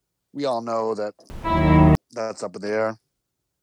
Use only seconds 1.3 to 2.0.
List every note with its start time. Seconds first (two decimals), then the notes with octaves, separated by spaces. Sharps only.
1.45 D#2 D#3 F#3 E4